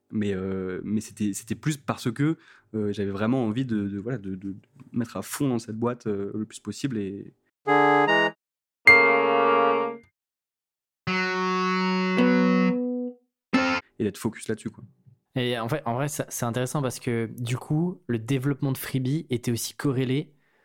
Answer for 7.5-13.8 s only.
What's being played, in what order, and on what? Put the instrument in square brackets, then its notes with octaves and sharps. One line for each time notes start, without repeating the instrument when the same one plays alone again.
[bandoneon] D3 G#4
E3 G#3 A#5
[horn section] C#3 A3 A#3 [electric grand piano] C7
[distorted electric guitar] F#3
[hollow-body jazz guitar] B3
[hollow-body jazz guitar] C4 [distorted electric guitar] F4 A4